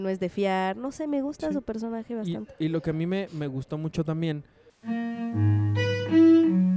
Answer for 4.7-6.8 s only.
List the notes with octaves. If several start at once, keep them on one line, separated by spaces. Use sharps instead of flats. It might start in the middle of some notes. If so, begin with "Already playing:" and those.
A#3
G#2
B4
E4
F#3